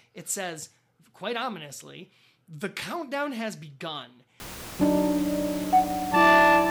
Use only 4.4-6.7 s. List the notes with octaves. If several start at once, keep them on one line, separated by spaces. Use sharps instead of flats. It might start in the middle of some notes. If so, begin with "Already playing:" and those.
F#3 D4 D#4
F#5
F#3 E4 D5 A5